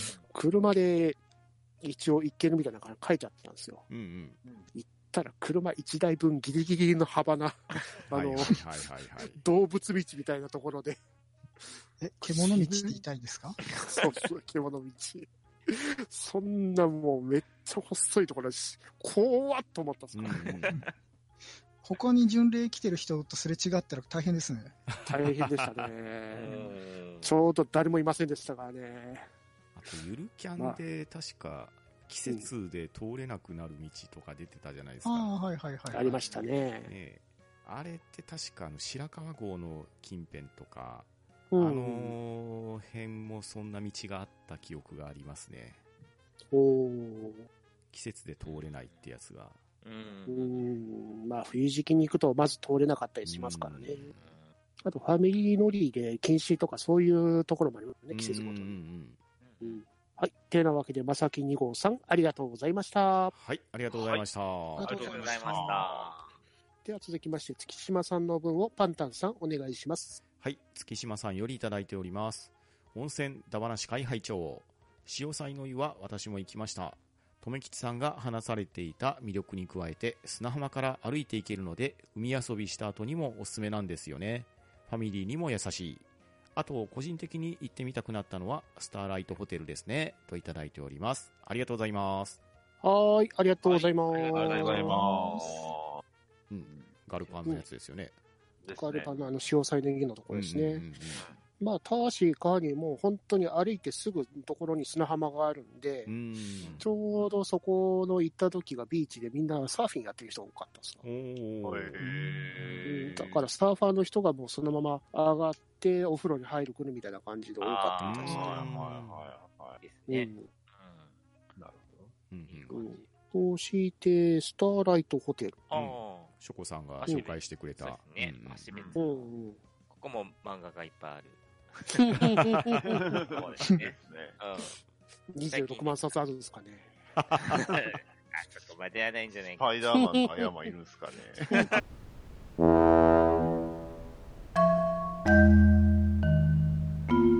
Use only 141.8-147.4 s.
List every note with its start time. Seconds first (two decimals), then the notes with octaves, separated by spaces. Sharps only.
142.59 E2
144.56 F3 E5 C#6
145.25 E2 G#3 D#5 F#5 G6
146.23 D#3
147.09 A#3 B3 F4